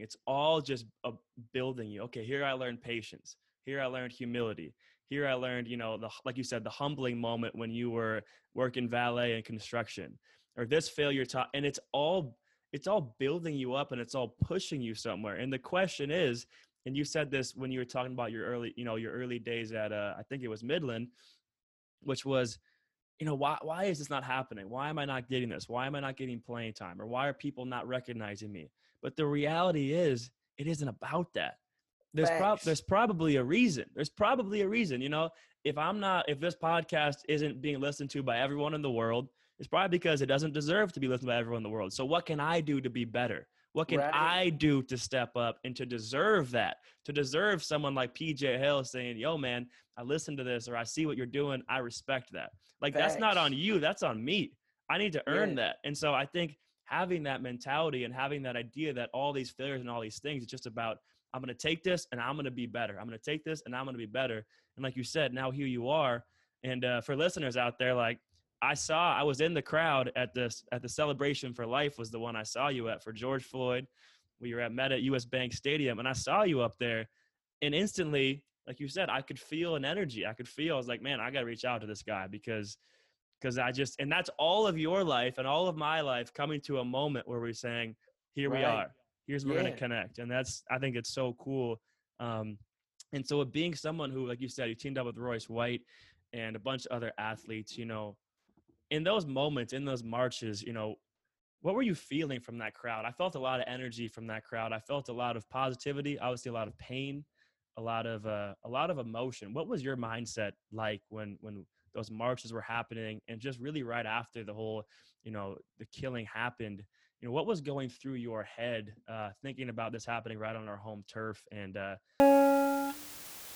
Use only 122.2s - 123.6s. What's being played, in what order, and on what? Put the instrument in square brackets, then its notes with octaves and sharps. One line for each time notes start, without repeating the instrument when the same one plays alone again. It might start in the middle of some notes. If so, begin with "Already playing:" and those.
Already playing: [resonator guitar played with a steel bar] C#4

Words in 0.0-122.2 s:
It's all just uh, building you. Okay, here I learned patience. Here I learned humility. Here I learned, you know, the like you said, the humbling moment when you were working valet and construction, or this failure taught, and it's all it's all building you up and it's all pushing you somewhere. And the question is, and you said this when you were talking about your early, you know, your early days at uh, I think it was Midland, which was, you know, why why is this not happening? Why am I not getting this? Why am I not getting playing time? Or why are people not recognizing me? But the reality is, it isn't about that. There's prob- there's probably a reason. There's probably a reason. You know, if I'm not, if this podcast isn't being listened to by everyone in the world, it's probably because it doesn't deserve to be listened by everyone in the world. So what can I do to be better? What can right. I do to step up and to deserve that? To deserve someone like PJ Hill saying, "Yo, man, I listened to this, or I see what you're doing. I respect that." Like Thanks. that's not on you. That's on me. I need to earn yeah. that. And so I think having that mentality and having that idea that all these failures and all these things is just about I'm going to take this and I'm going to be better. I'm going to take this and I'm going to be better. And like you said, now here you are. And uh, for listeners out there, like I saw I was in the crowd at this at the celebration for life was the one I saw you at for George Floyd. We were at Meta US Bank Stadium and I saw you up there and instantly like you said I could feel an energy. I could feel I was like, man, I got to reach out to this guy because because I just and that's all of your life and all of my life coming to a moment where we're saying, here right. we are. Here's where yeah. we're going to connect. And that's I think it's so cool. Um and so being someone who like you said you teamed up with Royce White and a bunch of other athletes, you know, in those moments, in those marches, you know, what were you feeling from that crowd? I felt a lot of energy from that crowd. I felt a lot of positivity, obviously a lot of pain, a lot of uh, a lot of emotion. What was your mindset like when when those marches were happening and just really right after the whole, you know, the killing happened? You know, what was going through your head uh, thinking about this happening right on our home turf and uh,